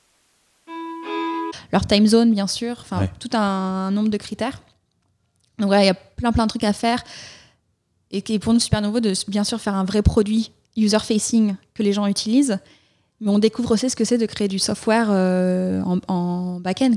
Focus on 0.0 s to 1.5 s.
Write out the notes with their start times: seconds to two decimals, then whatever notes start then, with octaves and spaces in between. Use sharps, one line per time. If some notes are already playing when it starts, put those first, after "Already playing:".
0.67 E4
1.03 E4 G#4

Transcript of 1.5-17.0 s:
leur time zone, bien sûr, enfin, Ouais. tout un, nombre de critères. Donc voilà, il y a plein, plein de trucs à faire. Et est pour nous super nouveau de, bien sûr, faire un vrai produit user-facing que les gens utilisent. Mais on découvre aussi ce que c'est de créer du software euh, en, en back-end,